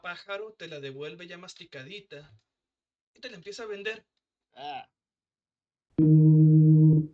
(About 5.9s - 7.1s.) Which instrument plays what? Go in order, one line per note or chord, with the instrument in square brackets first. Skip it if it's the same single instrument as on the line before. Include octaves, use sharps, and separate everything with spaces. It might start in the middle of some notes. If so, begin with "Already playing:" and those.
[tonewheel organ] D#3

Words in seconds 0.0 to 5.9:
pájaro te la devuelve ya masticadita y te la empieza a vender. Ah.